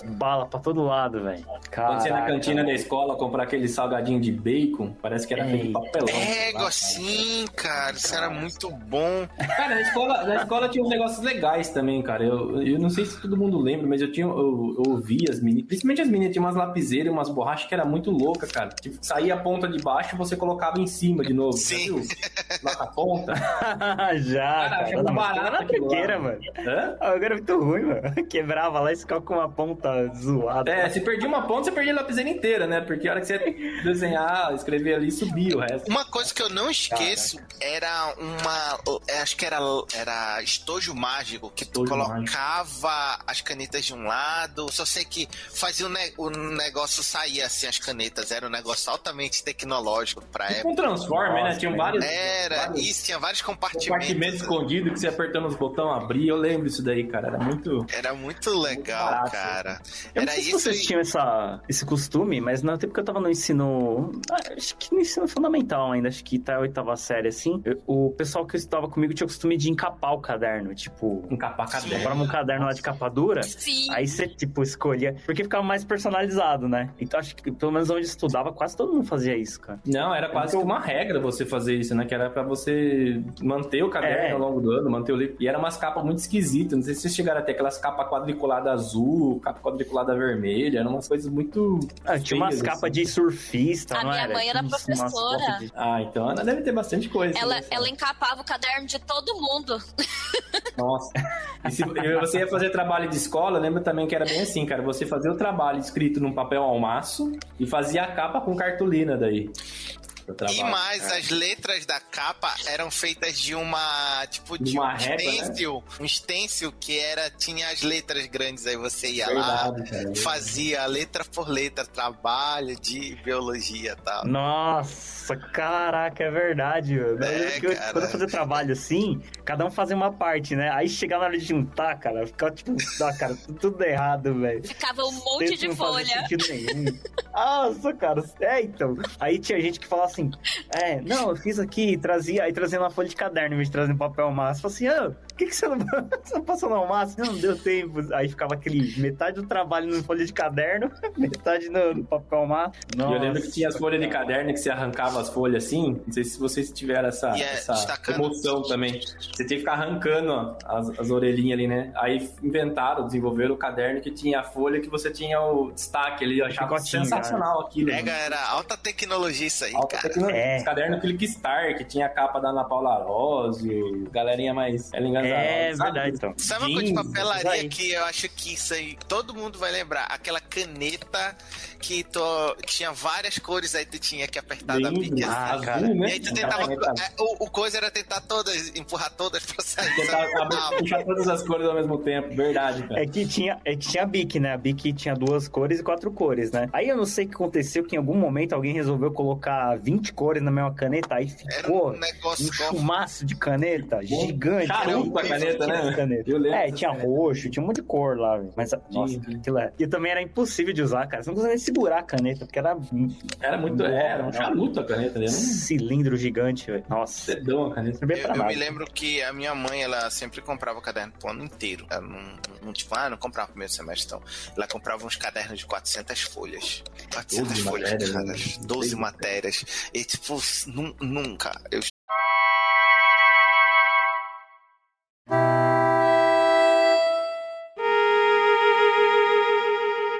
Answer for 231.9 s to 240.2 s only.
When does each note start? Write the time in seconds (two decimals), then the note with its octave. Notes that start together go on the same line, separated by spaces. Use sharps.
232.10 E5 G5 B5 C#6
235.31 B2 E4 G4
236.02 E5
237.81 G#4 A#4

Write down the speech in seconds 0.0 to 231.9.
Bala pra todo lado, velho. Quando você ia na cantina da escola comprar aquele salgadinho de bacon, parece que era feito de papelão. É, sim, cara. Isso era muito bom. Cara, na escola, na escola tinha uns negócios legais também, cara. Eu, eu não sei se todo mundo lembra, mas eu tinha eu, eu ouvi as meninas, principalmente as meninas, tinham umas lapiseiras e umas borrachas que era muito louca, cara. Tipo, saía a ponta de baixo e você colocava em cima de novo. Sim. Lá na ponta. Já. Cara, cara. Não, barato na mano. Hã? Agora é muito ruim, mano. Quebrava lá e ficava com uma ponta zoada. É, se perdia uma ponta, você perdia a lapiseira inteira, né? Porque a hora que você desenhar, escrever ali, subia o resto. Uma coisa que eu não esqueço Caraca. era uma. Acho que era, era estojo mágico, que estojo tu colocava mágico. as canetas de um lado. Só sei que fazia o, ne o negócio sair assim, as canetas. Era um negócio altamente tecnológico pra tipo época. Um Transformer, né? Tinha vários. Era, vários, isso, tinha vários compartimentos. Compartimento escondido que você apertando os botões abria. Eu lembro isso daí, cara. Era muito. Era muito legal, muito cara. Eu Era não sei isso. Se vocês tinham essa, esse costume, mas no tempo que eu tava no ensino. Ah, acho que no ensino fundamental ainda, acho que tá a oitava série assim. Eu, o pessoal que estava comigo tinha o costume de encapar o caderno. Tipo. Encapar caderno. Comprava um caderno lá de capa dura. Sim. Aí você, tipo, escolhia. Porque ficava mais personalizado, né? Então acho que pelo menos onde estudava, quase todo mundo fazia isso, cara. Não, era quase então, que uma regra você fazer isso, né? Que era pra você manter o caderno é. ao longo do ano, manter o livro. E era umas capas muito esquisitas. Não sei se vocês chegaram até aquelas capas quadriculadas azul, capa quadriculada vermelha, eram umas coisas muito. Ah, tinha umas capas assim. de surfista, a não minha era? mãe era professora. De... Ah, então ela deve ter bastante coisa. Ela, né? ela encapava o caderno de todo mundo. Nossa. E se você ia fazer trabalho de escola, lembra também que era bem assim, cara. Você fazia o trabalho escrito num papel almaço e fazia a capa com cartolina daí. Trabalho. E mais, É. as letras da capa eram feitas de uma. Tipo, de De uma um régua, né? stencil. Um stencil que era. Tinha as letras grandes, aí você ia Verdade, lá, cara. fazia letra por letra, trabalho de biologia e tal. Nossa, caraca, é verdade, mano. É, Eu quando eu fazia trabalho assim, cada um fazia uma parte, né? Aí chegava na hora de juntar, cara, ficava tipo, ah, cara, tudo errado, velho. Ficava um monte Texto de não fazia folha. sentido nenhum. Nossa, cara, é, então. Aí tinha gente que falava assim, é, não, eu fiz aqui, trazia, aí trazia uma folha de caderno, em vez de trazer um papel massa. Falei assim, ah, por que, que você, não, você não passou no massa? Não, não deu tempo. Aí ficava aquele, metade do trabalho na folha de caderno, metade no, no papel massa. E eu lembro que tinha as folhas de caderno que você arrancava as folhas assim. Não sei se vocês tiveram essa, E é essa destacando. emoção também. Você tinha que ficar arrancando ó, as, as orelhinhas ali, né? Aí inventaram, desenvolveram o caderno que tinha a folha que você tinha o destaque ali. Eu achava sensacional aquilo. Mega mano. era alta tecnologia isso aí, Alta cara. Tecnologia. É. Esse caderno Clickstar, que tinha a capa da Ana Paula Rosio, galerinha mais Gazzaroli, É sabe? verdade, então. Sabe uma coisa de papelaria que eu acho que isso aí todo mundo vai lembrar? Aquela caneta que tu, tinha várias cores, aí tu tinha que apertar da Lembro. bique. assim. Ah, azul, cara. né? E aí tu tentava. é, o, o coisa era tentar todas, empurrar todas pra sair. Tentar abrir- puxar todas as cores ao mesmo tempo, verdade, cara. É que tinha, é que tinha a Bic, né? A Bic tinha duas cores e quatro cores, né? Aí eu não sei o que aconteceu, que em algum momento alguém resolveu colocar 20 cores na mesma caneta, aí ficou um negócio um chumaço de caneta gigante. Charuto a Era caneta, né? caneta. Lembro É, tinha roxo, tinha um monte de cor lá, velho. Mas, nossa, Tinha. aquilo é. E também era impossível de usar, cara. Você não conseguia nem segurar a caneta, porque era Era muito. é, Era um charuto a caneta, né? Um cilindro gigante, velho. Nossa. dedão a caneta. Eu, eu me lembro que a minha mãe, ela sempre comprava caderno pro ano inteiro. Ela não, não tipo, ah, não comprava pro primeiro semestre, então. Ela comprava uns cadernos de 400 folhas. 400 12 folhas, matérias, cara. né? 12 matérias. E, tipo, nu- nunca. Eu,